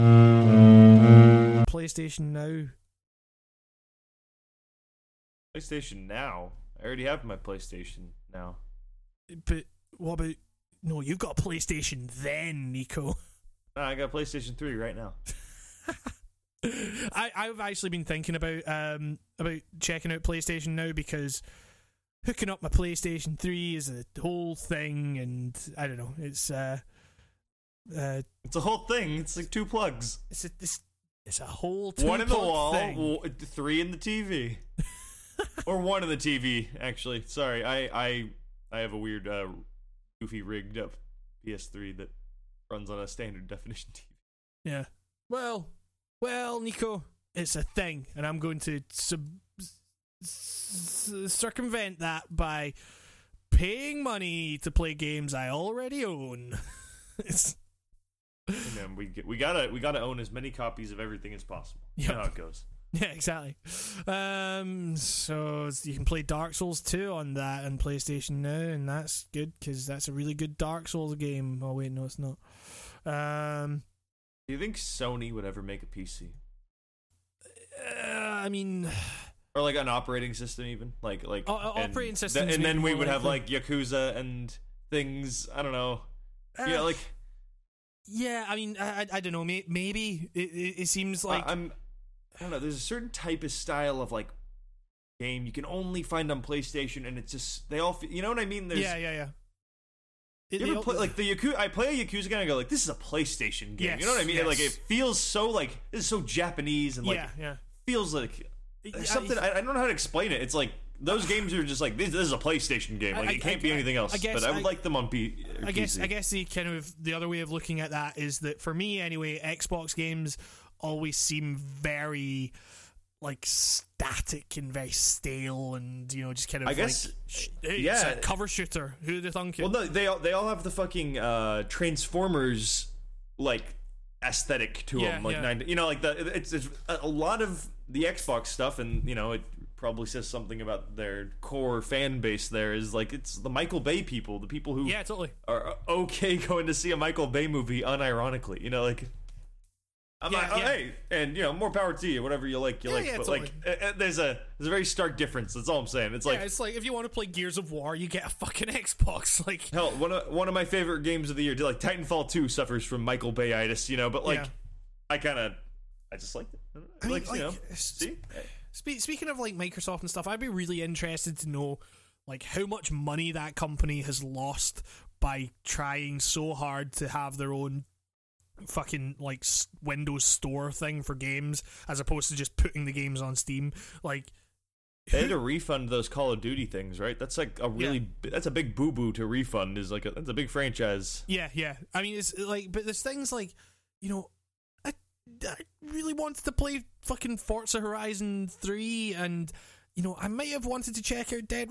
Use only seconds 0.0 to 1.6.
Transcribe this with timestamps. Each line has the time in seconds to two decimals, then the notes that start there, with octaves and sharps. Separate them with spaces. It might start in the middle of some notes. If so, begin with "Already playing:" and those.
Already playing: A#2
0.47 A2
1.01 A#2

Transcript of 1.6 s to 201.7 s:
PlayStation now. PlayStation Now. I already have my PlayStation Now. But what about no? You've got a PlayStation then, Nico. I got PlayStation Three right now. I I've actually been thinking about um about checking out PlayStation now because hooking up my PlayStation 3 is a whole thing, and I don't know. It's uh uh It's a whole thing. It's like two plugs. it's a it's, it's a whole one in the wall, w- three in the TV, or one in the TV. Actually, sorry, I I I have a weird, uh, goofy rigged up PS3 that runs on a standard definition TV. Yeah. Well, well, Nico, it's a thing, and I'm going to sub- circumvent that by paying money to play games I already own. it's, And then we get, we gotta we gotta own as many copies of everything as possible. You know how it goes. yeah, exactly. Um, so you can play Dark Souls 2 on that and PlayStation now, and that's good because that's a really good Dark Souls game. Oh wait, no, it's not. Um, Do you think Sony would ever make a PC uh, I mean, or like an operating system, even like like O- o- and operating th- and then we would have like Yakuza and things. I don't know. yeah, uh, like Yeah, I mean, I, I, don't know. May, maybe it, it, it seems like I, I'm. I don't know. There's a certain type of style of like game you can only find on PlayStation, and it's just they all. Feel, you know what I mean? There's, yeah, yeah, yeah. It- You ever play like the Yakuza? I play a Yakuza game. and I go like, this is a PlayStation game. Yes, you know what I mean? yes. Like it feels so like this is so Japanese and like yeah, yeah. feels like something. I, I don't know how to explain it. It's like those games are just like this, this is a PlayStation game. Like I- it can't I- be anything else. I guess but I would like them on P. or I guess PC. I guess the kind of the other way of looking at that is that for me anyway, Xbox games always seem very like static and very stale and you know just kind of I guess- like, sh- hey, yeah. it's a cover shooter. who the thunk it? Well, no, they all they all have the fucking uh, Transformers like aesthetic to Yeah, them. Like yeah. nine, you know, like the it's, it's a a lot of the Xbox stuff, and you know, it probably says something about their core fan base. There is like it's the Michael Bay people, the people who yeah, totally. are uh, okay going to see a Michael Bay movie unironically. You know, like. I'm Yeah, like, oh, yeah. hey, and you know, more power to you. Whatever you like, you Yeah, like. but like, uh, there's a there's a very stark difference. That's all I'm saying. It's like it's like if you want to play Gears of War, you get a fucking Xbox. Like, Hell, one of one of my favorite games of the year, like Titanfall 2 suffers from Michael Bayitis, you know, but like. I kind of I just liked it. I don't know. I mean, like, you know, like, see? Spe- speaking of like Microsoft and stuff, I'd be really interested to know like how much money that company has lost by trying so hard to have their own fucking like Windows Store thing for games as opposed to just putting the games on Steam. Like, They had to refund those Call of Duty things, right? That's like a really bi- that's a big boo boo to refund. Is like a, that's a big franchise. yeah, yeah. I mean, it's like, but there's things like, you know, I, I really wanted to play fucking Forza Horizon 3 and, you know, I might have wanted to check out Dead